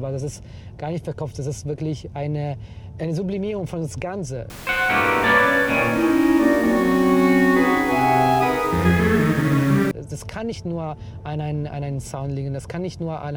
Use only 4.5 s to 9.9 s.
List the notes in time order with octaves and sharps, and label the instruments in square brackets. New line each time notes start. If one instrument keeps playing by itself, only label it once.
[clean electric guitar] C5 F#5
G2 B2 A3 A#3 E4 G4
C#4 B4 C#5 D5 A5
A#2 D#3 C#4
[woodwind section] C#4 D#4 E4
A#3 D4 D#4 F#4 A#4 D5
F#3 C4 C#4 F#4
C#4 D#4 F#4 G#4 B4
C3 C4 G#4 E5 F#5 G#5
D#4 G#4 A#4 B4 B5 D#6
[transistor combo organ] F2
G#4
A3
D#3
C#3
G3